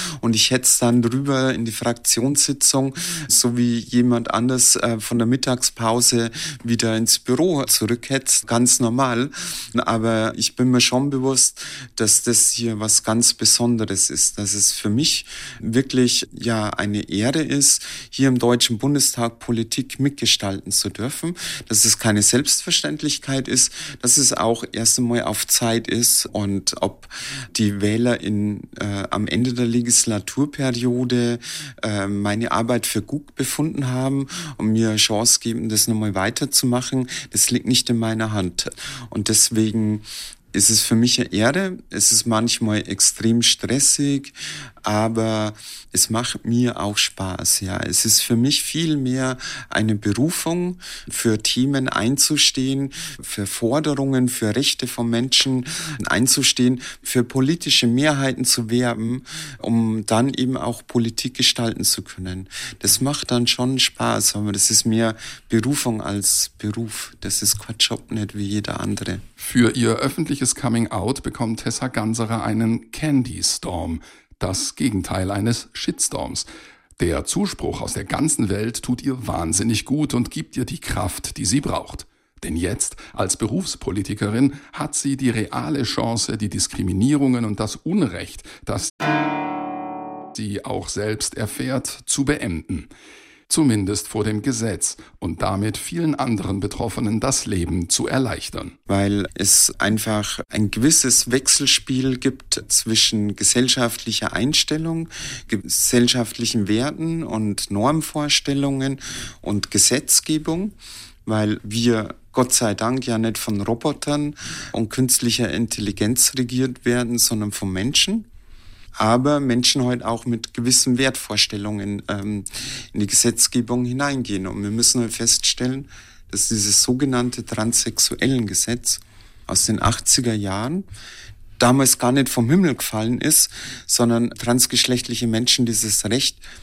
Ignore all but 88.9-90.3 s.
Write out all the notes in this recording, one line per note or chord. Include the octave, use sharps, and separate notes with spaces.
A2 D3 F#3 A#3 D#4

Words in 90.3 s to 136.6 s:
sie auch selbst erfährt, zu beenden zumindest vor dem Gesetz und damit vielen anderen Betroffenen das Leben zu erleichtern. Weil es einfach ein gewisses Wechselspiel gibt zwischen gesellschaftlicher Einstellung, gesellschaftlichen Werten und Normvorstellungen und Gesetzgebung, weil wir Gott sei Dank ja nicht von Robotern und künstlicher Intelligenz regiert werden, sondern von Menschen aber Menschen heute auch mit gewissen Wertvorstellungen ähm, in die Gesetzgebung hineingehen. Und wir müssen halt feststellen, dass dieses sogenannte transsexuellen Gesetz aus den 80er Jahren damals gar nicht vom Himmel gefallen ist, sondern transgeschlechtliche Menschen dieses Recht